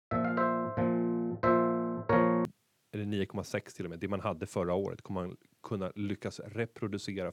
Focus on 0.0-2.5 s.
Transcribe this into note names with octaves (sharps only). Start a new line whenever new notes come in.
A#2 F3 E5
F5
C5 E5
A#2 F3
A#2 F3 C5 E5
A#2 F3 A#4 C#5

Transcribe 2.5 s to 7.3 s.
eller 9,6 till och med, det man hade förra året kommer man kunna lyckas reproducera